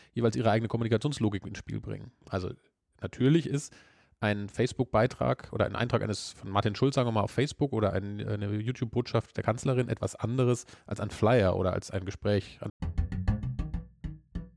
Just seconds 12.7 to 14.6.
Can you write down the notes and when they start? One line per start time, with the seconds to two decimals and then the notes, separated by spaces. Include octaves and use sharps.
12.82 E2
12.98 E2
13.12 F#2
13.28 G#2
13.43 C3
13.59 D#3
13.74 E3
14.04 D#3
14.35 E3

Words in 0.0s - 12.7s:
jeweils ihre eigene Kommunikationslogik ins Spiel bringen. Also natürlich ist ein Facebook-Beitrag oder ein Eintrag eines von Martin Schulz, sagen wir mal, auf Facebook oder ein, eine YouTube-Botschaft der Kanzlerin etwas anderes als ein Flyer oder als ein Gespräch an